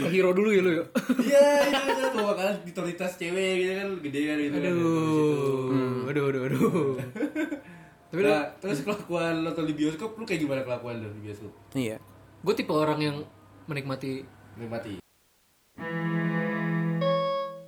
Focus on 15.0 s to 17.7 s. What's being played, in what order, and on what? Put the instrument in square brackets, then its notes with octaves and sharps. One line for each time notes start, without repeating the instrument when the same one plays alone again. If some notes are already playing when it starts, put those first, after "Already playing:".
[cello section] E3 F3 G#3
[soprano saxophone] C#5